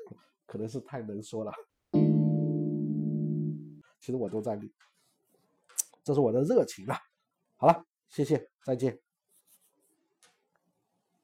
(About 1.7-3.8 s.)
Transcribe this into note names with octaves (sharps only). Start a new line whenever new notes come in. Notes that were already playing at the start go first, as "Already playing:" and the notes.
D#3 G#3 A3 D4 F4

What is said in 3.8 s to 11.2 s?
其实我都在，这是我的热情啊。好了，谢谢，再见。